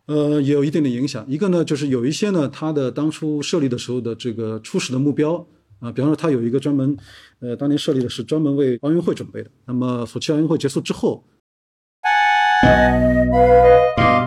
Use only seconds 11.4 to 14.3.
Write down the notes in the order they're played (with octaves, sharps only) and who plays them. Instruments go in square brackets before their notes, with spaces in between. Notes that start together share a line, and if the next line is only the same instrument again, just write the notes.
[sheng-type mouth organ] F#5 G#5 A5
[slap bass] B1 B2 B3 [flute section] D#5
[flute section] B4 F5 [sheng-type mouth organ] B5
[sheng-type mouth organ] D#5
[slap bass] G2 B2 [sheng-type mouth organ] D#5 F5 C6 [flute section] D6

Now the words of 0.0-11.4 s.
呃，也有一定的影响。一个呢，就是有一些呢，它的当初设立的时候的这个初始的目标啊，比方说他有一个专门，呃，当年设立的是专门为奥运会准备的。那么索契奥运会结束之后。